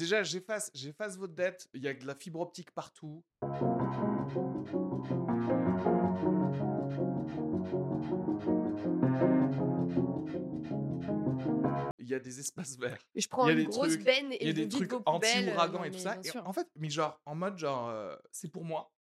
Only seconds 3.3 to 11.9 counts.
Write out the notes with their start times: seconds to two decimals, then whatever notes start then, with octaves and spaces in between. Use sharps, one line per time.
3.42 C#2
3.61 C3 F#3 A#3 F4
3.79 C2
3.98 A#2 G#3
4.16 C#3
4.35 F#3 C4 F#4
4.54 G#2
4.73 F#3 C#4
4.91 C2
5.10 C3 F3
5.29 A#2
5.47 F3 C4 D#4
5.66 F#2
5.85 F3 A#3 F4 G#4
6.03 F#2
6.22 D#3 F#3
6.41 C#3
6.60 G#3 D#4 F#4
6.78 C#3
6.97 F#3 C4 D#4
7.16 D#2
7.34 D#3 A#3
7.53 F#2
7.72 C#3 F#3
7.90 D#2
8.09 D#3 F#3
8.28 G#2
8.46 F#3 A#3 D#4
8.65 G#2
8.84 F3 C4
9.03 C3
9.21 D#3 F#3 C4 D#4
9.40 C#3
9.58 F3 C4 D#4 G#4
9.77 F2
9.96 C3 F#3 C#4
10.15 D#3
10.34 F#3 C4
10.52 D#2
10.71 C#3 G#3
10.89 F2
11.08 D#3 G#3
11.26 C3
11.45 D#3 A#3
11.64 C#2